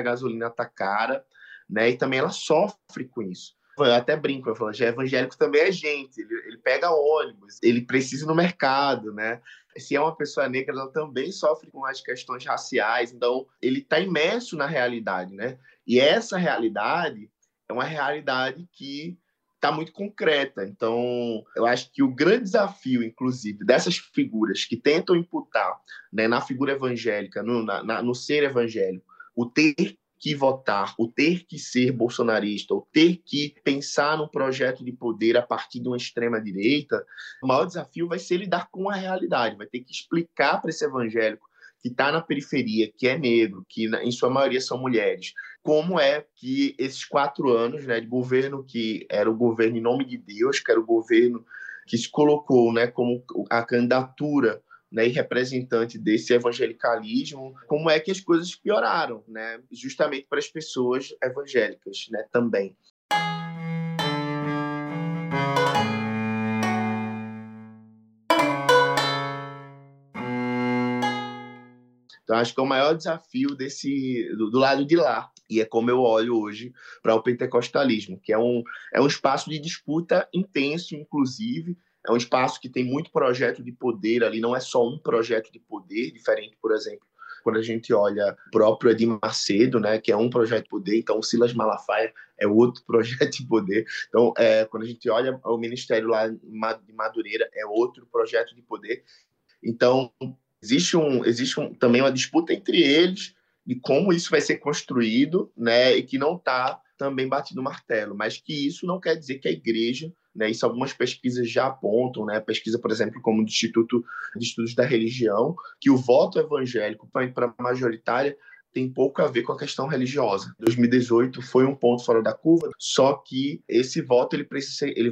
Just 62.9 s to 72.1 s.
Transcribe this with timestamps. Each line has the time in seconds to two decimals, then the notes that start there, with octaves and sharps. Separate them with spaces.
63.11 E3 G#4
63.56 E3
63.99 D3 A4
64.43 D3
64.87 E3
65.31 C#3
65.56 B4
65.66 A4
65.75 A2 G#4
66.63 F#4
68.30 E4
68.39 C#3 D4
68.69 B4
68.97 A4
70.14 B2
71.02 G#4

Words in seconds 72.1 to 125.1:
Então acho que é o maior desafio desse do, do lado de lá e é como eu olho hoje para o pentecostalismo, que é um é um espaço de disputa intenso, inclusive é um espaço que tem muito projeto de poder ali, não é só um projeto de poder, diferente, por exemplo, quando a gente olha o próprio Edir Macedo, né, que é um projeto de poder, então o Silas Malafaia é outro projeto de poder. Então, é, quando a gente olha o ministério lá de Madureira, é outro projeto de poder. Então, existe, um, existe um, também uma disputa entre eles de como isso vai ser construído, né, e que não está também batido o martelo, mas que isso não quer dizer que a igreja né? Isso algumas pesquisas já apontam, né? Pesquisa, por exemplo, como do Instituto de Estudos da Religião, que o voto evangélico para a majoritária tem pouco a ver com a questão religiosa. 2018 foi um ponto fora da curva, só que esse voto ele precisa ser, ele